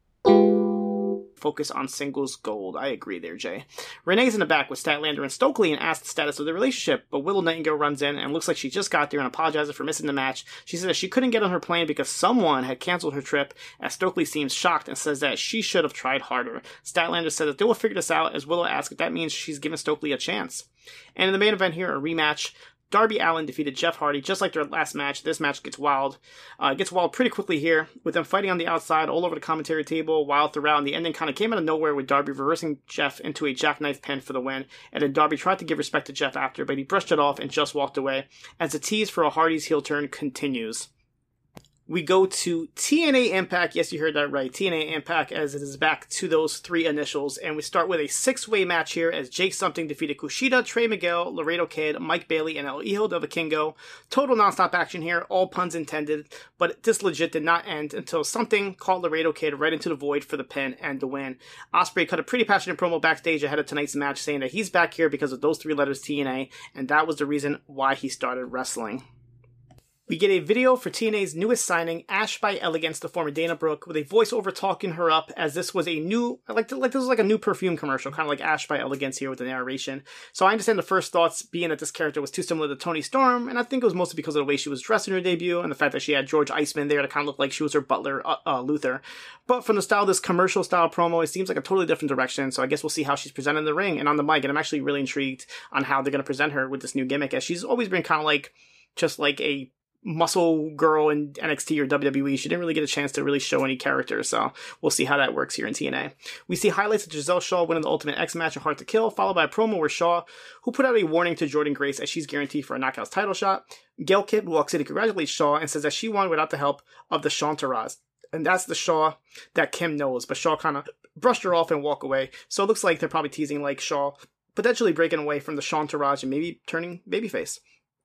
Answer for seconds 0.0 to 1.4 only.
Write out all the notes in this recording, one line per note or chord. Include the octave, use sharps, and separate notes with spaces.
G#3 F4 G4 B4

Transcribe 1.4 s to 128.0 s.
focus on singles gold. I agree there, Jay. Renee's in the back with Statlander and Stokely and asks the status of their relationship, but Willow Nightingale runs in and looks like she just got there and apologizes for missing the match. She says that she couldn't get on her plane because someone had canceled her trip, as Stokely seems shocked and says that she should have tried harder. Statlander says that they will figure this out, as Willow asks if that means she's given Stokely a chance. And in the main event here, a rematch. Darby Allin defeated Jeff Hardy just like their last match. This match gets wild. Uh, gets wild pretty quickly here with them fighting on the outside all over the commentary table, wild throughout. And the ending kind of came out of nowhere with Darby reversing Jeff into a jackknife pin for the win. And then Darby tried to give respect to Jeff after, but he brushed it off and just walked away as the tease for a Hardy's heel turn continues we go to TNA Impact. Yes, you heard that right. TNA Impact as it is back to those three initials. And we start with a six way match here as Jake Something defeated Kushida, Trey Miguel, Laredo Kid, Mike Bailey, and El Hijo del Vikingo. Total nonstop action here, all puns intended. But this legit did not end until Something called Laredo Kid right into the void for the pin and the win. Ospreay cut a pretty passionate promo backstage ahead of tonight's match saying that he's back here because of those three letters TNA, and that was the reason why he started wrestling. We get a video for TNA's newest signing, Ash by Elegance, the former Dana Brooke, with a voiceover talking her up as this was a new, like, like this was like a new perfume commercial, kind of like Ash by Elegance here with the narration. So I understand the first thoughts being that this character was too similar to Toni Storm, and I think it was mostly because of the way she was dressed in her debut and the fact that she had George Iceman there to kind of look like she was her butler, uh, uh, Luther. But from the style of this commercial style promo, it seems like a totally different direction. So I guess we'll see how she's presented in the ring and on the mic. And I'm actually really intrigued on how they're going to present her with this new gimmick, as she's always been kind of like just like a muscle girl in NXT or WWE. She didn't really get a chance to really show any character, so we'll see how that works here in TNA. We see highlights of Giselle Shaw winning the Ultimate X match at Hard to Kill, followed by a promo where Shaw, who put out a warning to Jordynne Grace as she's guaranteed for a Knockouts title shot. Gail Kim walks in to congratulate Shaw and says that she won without the help of the Shantaraz. And that's the Shaw that Kim knows, but Shaw kind of brushed her off and walk away. So it looks like they're probably teasing like Shaw potentially breaking away from the Shantaraz and maybe turning babyface.